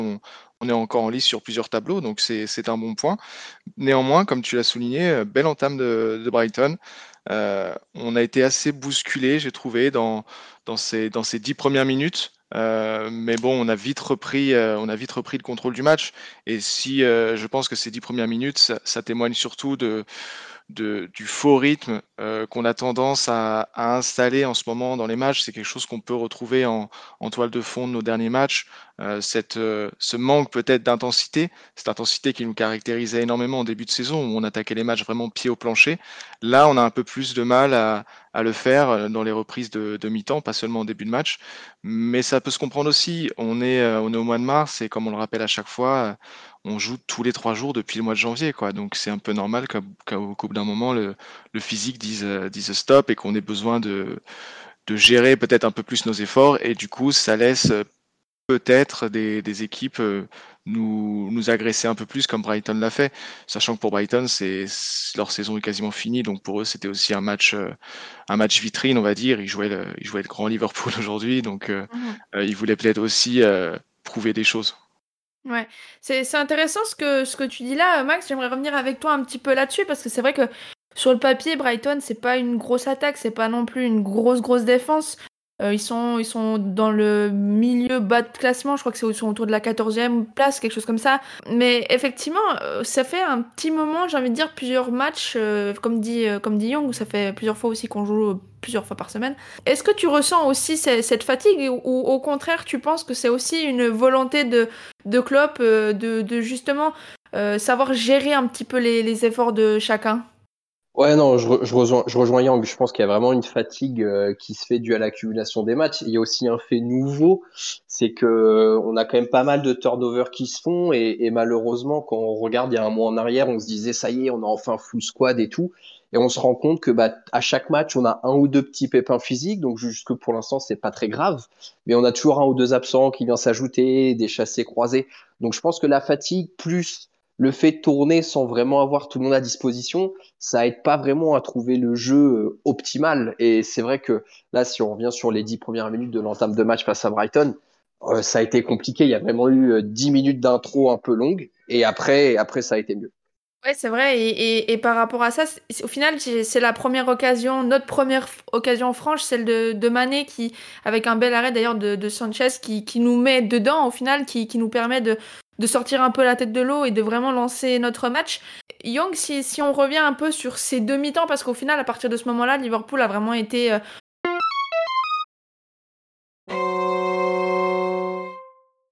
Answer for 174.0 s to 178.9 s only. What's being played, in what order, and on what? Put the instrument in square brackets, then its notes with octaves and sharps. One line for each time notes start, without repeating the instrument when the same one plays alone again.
[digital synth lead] F4
E6
C#6
E5
C6
D#6
[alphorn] F#3 [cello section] C5